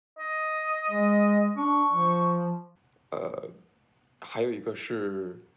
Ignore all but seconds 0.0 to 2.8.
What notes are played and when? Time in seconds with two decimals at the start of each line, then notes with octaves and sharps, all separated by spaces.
0.19 D#5
0.90 G#3
1.57 D4 C#6
1.93 F3